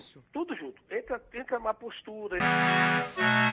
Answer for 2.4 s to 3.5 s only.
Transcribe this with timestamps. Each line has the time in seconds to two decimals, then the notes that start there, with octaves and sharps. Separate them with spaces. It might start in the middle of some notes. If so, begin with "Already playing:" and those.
Already playing: C#3 E3 G3 B3
2.66 F#4
3.16 B2 F#3 A3 F#4